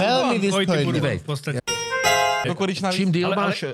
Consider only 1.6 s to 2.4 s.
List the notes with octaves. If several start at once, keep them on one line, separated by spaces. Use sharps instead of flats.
A#4
C5
G#4 E5 F5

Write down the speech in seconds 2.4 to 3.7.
Kukuričná Čím díl Ale- ale- máš,